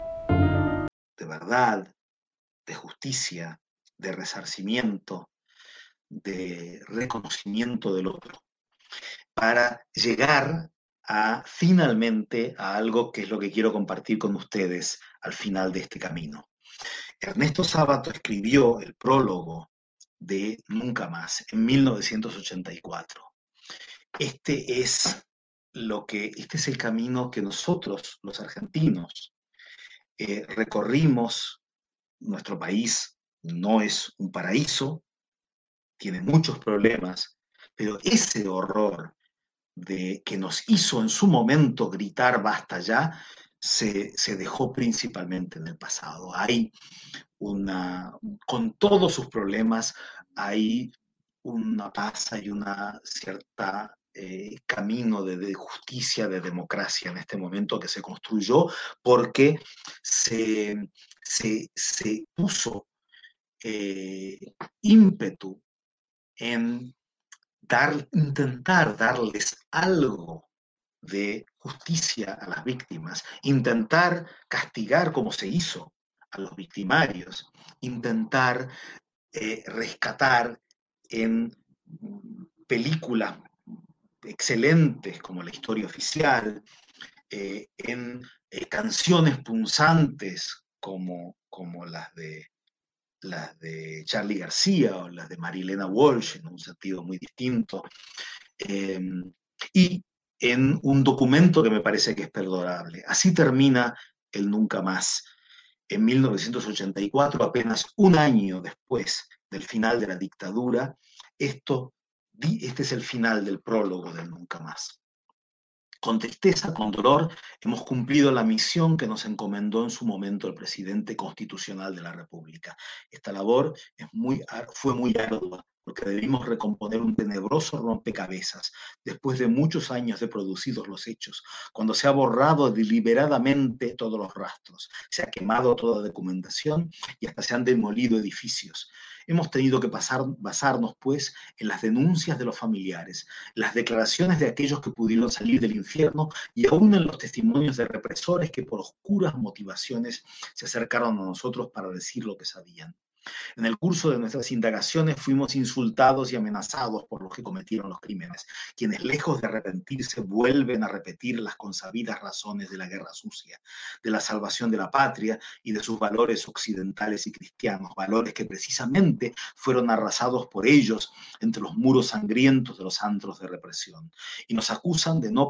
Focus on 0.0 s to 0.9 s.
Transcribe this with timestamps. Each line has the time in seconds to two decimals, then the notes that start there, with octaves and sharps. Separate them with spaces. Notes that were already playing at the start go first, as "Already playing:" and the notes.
Already playing: E4
0.29 G1 F#2 D3 F4
0.42 D#4
0.54 D4
0.67 D#4